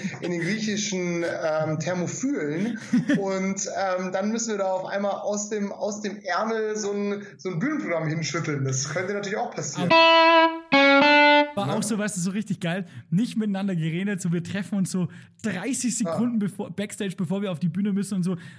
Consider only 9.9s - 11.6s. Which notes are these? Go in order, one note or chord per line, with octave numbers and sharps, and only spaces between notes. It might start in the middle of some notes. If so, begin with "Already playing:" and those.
E4
C#4
D4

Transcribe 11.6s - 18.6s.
Aber ne? auch so, weißt du, so richtig geil, nicht miteinander geredet, so wir treffen uns so 30 Sekunden bevor, Backstage, bevor wir auf die Bühne müssen und so,